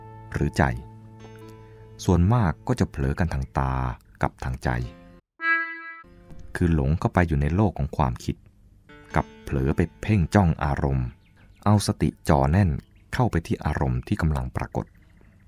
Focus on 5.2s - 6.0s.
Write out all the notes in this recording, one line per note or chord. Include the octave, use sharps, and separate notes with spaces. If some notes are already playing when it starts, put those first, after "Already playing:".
E4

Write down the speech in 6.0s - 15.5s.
คือหลงเข้าไปอยู่ในโลกของความคิดกับเผลอไปเพ่งจ้องอารมณ์เอาสติจ่อแน่นเข้าไปที่อารมณ์ที่กำลังปรากฏ